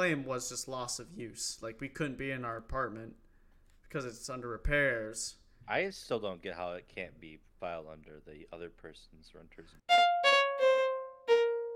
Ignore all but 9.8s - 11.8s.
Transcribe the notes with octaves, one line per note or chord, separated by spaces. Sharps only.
F5
C#5
C5
A#4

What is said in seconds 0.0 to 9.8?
claim was just loss of use. Like we couldn't be in our apartment because it's under repairs. I still don't get how it can't be filed under the other person's renter's.